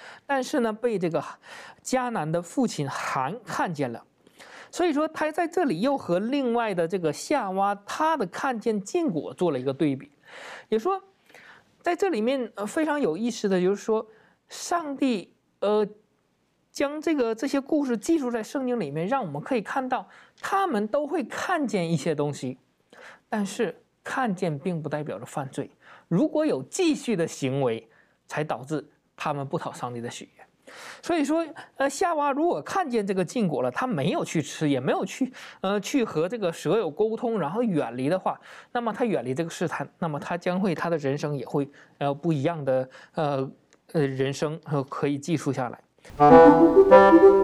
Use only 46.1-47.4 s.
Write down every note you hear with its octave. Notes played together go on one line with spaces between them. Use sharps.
D3
E3 C4
D4
E4
G4
G3 C5
E4
G4